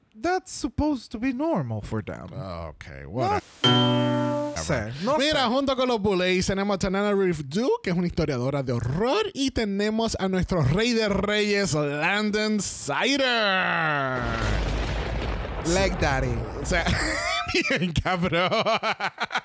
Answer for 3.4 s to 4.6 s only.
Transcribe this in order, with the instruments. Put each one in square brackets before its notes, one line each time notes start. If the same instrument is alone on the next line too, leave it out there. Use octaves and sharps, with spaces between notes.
[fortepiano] B2 [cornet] D4 [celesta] G7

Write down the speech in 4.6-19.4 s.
sé, no Mira, sé. junto con los Bullets tenemos a Tanana Reef Du, que es una historiadora de horror, y tenemos a nuestro rey de reyes, Landon Sider. Leg daddy. O sea, bien cabrón.